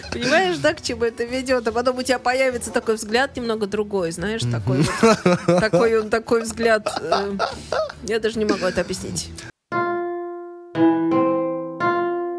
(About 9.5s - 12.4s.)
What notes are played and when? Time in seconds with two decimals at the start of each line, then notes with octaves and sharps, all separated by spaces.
9.72 F4
10.75 E3
11.11 C4
11.80 F4